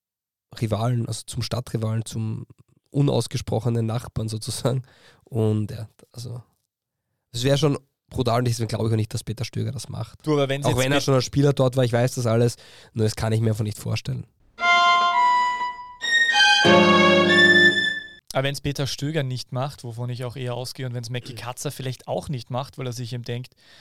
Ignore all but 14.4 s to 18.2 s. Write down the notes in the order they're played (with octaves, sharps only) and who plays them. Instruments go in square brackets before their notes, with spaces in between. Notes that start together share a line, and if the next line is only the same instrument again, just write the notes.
[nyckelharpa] F5 C6
B5
[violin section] A#6
G#5 G6
[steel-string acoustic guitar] G2 F3 G#3 [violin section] C#5
[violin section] A6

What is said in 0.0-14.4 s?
Rivalen, also zum Stadtrivalen, zum unausgesprochenen Nachbarn sozusagen. Und ja, also es wäre schon brutal und deswegen glaube ich auch nicht, dass Peter Stöger das macht. Du, Auch wenn er schon als Spieler dort war, ich weiß das alles, nur das kann ich mir einfach nicht vorstellen.